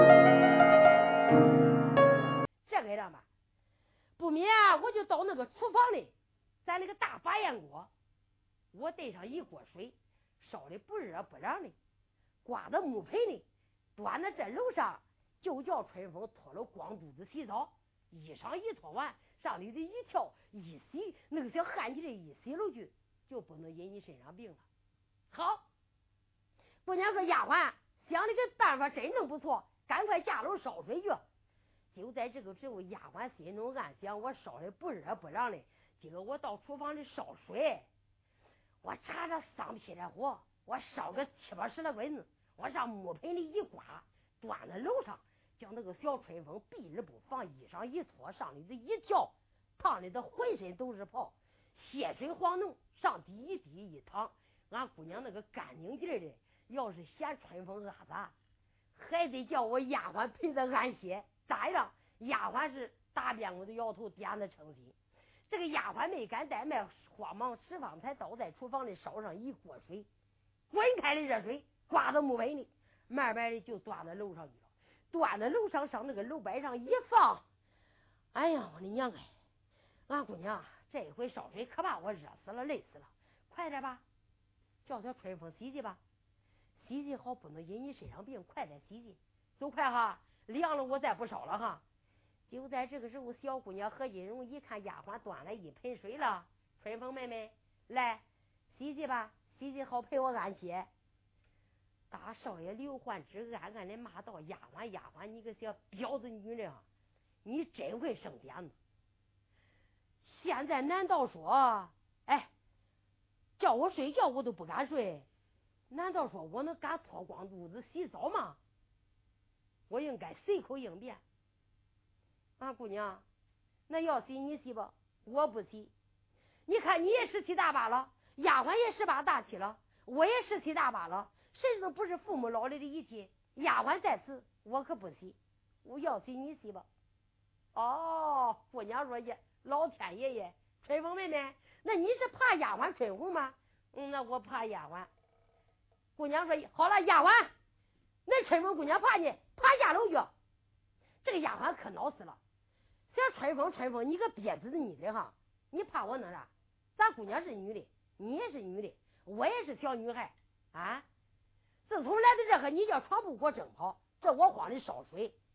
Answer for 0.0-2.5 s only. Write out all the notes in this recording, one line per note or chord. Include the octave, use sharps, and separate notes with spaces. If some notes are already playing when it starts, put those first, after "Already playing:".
Already playing: C#3 F3 A#3 D#5
F5
F#5
F#5
F5
D#5
F5
C3 D#3 A#3
C#5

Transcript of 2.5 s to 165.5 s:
这个样吧，不免我就到那个厨房里，咱那个大把烟锅，我带上一锅水，烧的不热不凉的，挂到木盆里，端到这楼上，就叫春风脱了光肚子洗澡，衣裳一脱完。”上里头一跳一洗，那个小汗气的一洗了去，就不能引你身上病了。好，姑娘说丫鬟想的个办法真正不错，赶快下楼烧水去。就在这个时候，丫鬟心中暗想：我烧的不热不凉的，今个我到厨房里烧水，我插着桑皮的火，我烧个七八十来蚊子，我上木盆里一刮，端到楼上。将那个小春风避而不防，衣裳一脱，上里子一跳，烫的他浑身都是泡，血水黄浓，上滴一滴一淌，俺姑娘那个干净劲儿的，要是嫌春风阿杂，还得叫我丫鬟陪着安歇。咋样？丫鬟是大边鼓的摇头，点的称心。这个丫鬟没敢怠慢，慌忙拾方才倒在厨房里烧上一锅水，滚开的热水挂到木盆里，慢慢的就端到楼上去。端到楼上，上那个楼板上一放，哎呀，我的娘哎！俺姑娘这一回烧水可把我热死了，累死了。快点吧，叫小春风洗洗吧，洗洗好不能引你身上病。快点洗洗，走快哈，凉了我再不烧了哈。就在这个时候，小姑娘何金荣一看丫鬟端来一盆水了，春风妹妹来洗洗吧，洗洗好陪我安歇。大少爷刘焕之暗暗的骂道：“丫鬟，丫鬟，你个小婊子女人，你真会生点子！现在难道说，哎，叫我睡觉我都不敢睡？难道说我能敢脱光肚子洗澡吗？我应该随口应变。俺姑娘，那要洗你洗吧，我不洗。你看你也十七大八了，丫鬟也十八大七了，我也十七大八了。”谁都不是父母老来的一气，丫鬟在此，我可不洗。我要洗你洗吧。哦，姑娘说爷，老天爷爷，春风妹妹，那你是怕丫鬟春红吗？嗯，那我怕丫鬟。姑娘说好了，丫鬟，那春风姑娘怕你，爬下楼去。这个丫鬟可恼死了。小春风，春风，你个憋子的女的哈，你怕我弄啥？咱姑娘是女的，你也是女的，我也是小女孩啊。自从来到这个，你叫床铺给我整跑，这我慌的烧水，